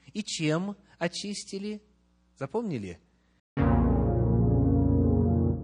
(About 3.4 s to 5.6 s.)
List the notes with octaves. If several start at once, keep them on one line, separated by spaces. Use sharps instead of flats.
B1 F2 A#2 C#3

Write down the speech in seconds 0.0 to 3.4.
И чем очистили? Запомнили?